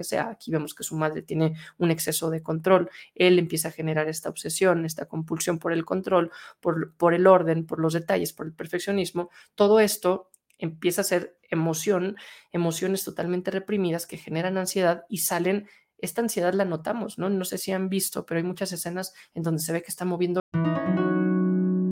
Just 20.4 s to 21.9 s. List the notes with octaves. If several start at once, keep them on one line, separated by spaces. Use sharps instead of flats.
E3
D#4
C#4
F#3
F#4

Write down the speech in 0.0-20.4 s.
sea, aquí vemos que su madre tiene un exceso de control, él empieza a generar esta obsesión, esta compulsión por el control, por, por el orden, por los detalles, por el perfeccionismo, todo esto empieza a ser emoción, emociones totalmente reprimidas que generan ansiedad y salen esta ansiedad la notamos, ¿no? No sé si han visto, pero hay muchas escenas en donde se ve que está moviendo